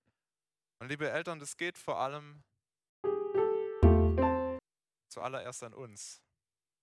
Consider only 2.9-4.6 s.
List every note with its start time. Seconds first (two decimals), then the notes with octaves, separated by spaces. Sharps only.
3.04 G4 G#4
3.35 G4 A4
3.83 E2 A3 F4 G4
4.18 C4 A5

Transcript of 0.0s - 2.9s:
Und liebe Eltern, das geht vor allem